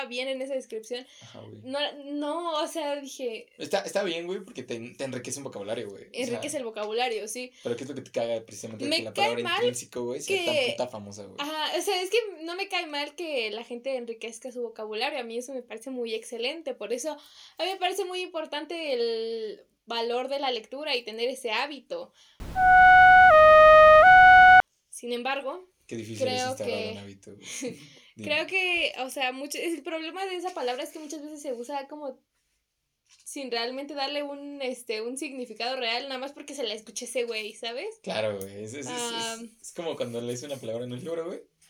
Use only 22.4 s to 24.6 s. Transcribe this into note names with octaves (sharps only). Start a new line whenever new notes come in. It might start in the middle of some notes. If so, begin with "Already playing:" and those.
F#5
D#5
F#5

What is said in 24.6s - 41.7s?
Sin embargo, Qué difícil creo es que... un hábito. creo que, o sea, mucho, el problema de esa palabra es que muchas veces se usa como sin realmente darle un, este, un significado real, nada más porque se la escuché ese güey, ¿sabes? Claro, güey. Es, es, es, como cuando lees una palabra en un libro, güey.